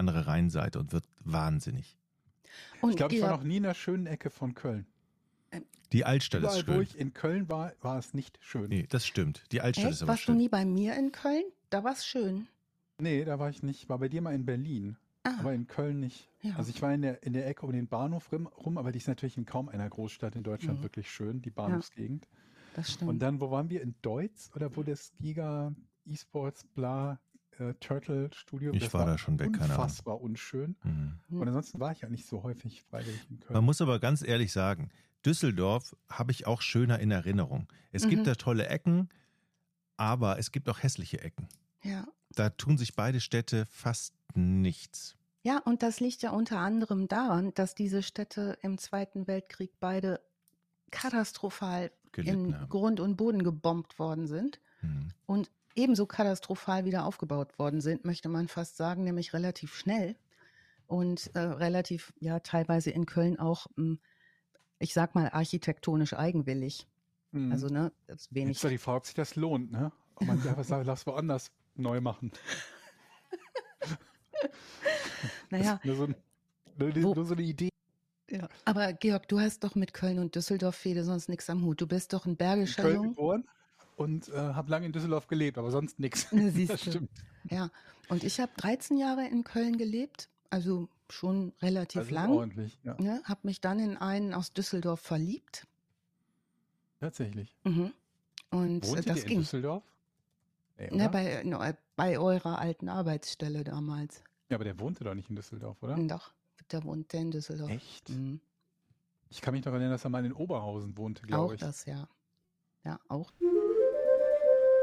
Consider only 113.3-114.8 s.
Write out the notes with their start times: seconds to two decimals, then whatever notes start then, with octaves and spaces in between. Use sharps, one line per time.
113.41 F4
113.54 G#4
113.68 A4
113.80 C5
113.93 D5
114.06 C5
114.19 D5
114.31 D5
114.45 C5